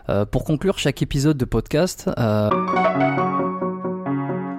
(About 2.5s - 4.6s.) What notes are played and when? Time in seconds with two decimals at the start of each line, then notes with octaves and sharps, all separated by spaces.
2.51 F#3 D6
2.68 C#6
2.73 F#3 F#5
2.84 E5
2.95 C#3
3.00 F#5
3.17 F#3 C#6
3.39 F#3
3.61 F#3
3.84 F#3
4.06 C#3
4.29 F#3